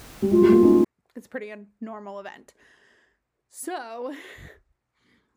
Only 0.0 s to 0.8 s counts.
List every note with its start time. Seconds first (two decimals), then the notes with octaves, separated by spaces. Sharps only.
0.22 G3
0.31 F#3 G#3 F4
0.41 G3 A3
0.52 G#3 A#3
0.63 C#4 D#4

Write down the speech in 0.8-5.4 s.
It's pretty a normal event. So,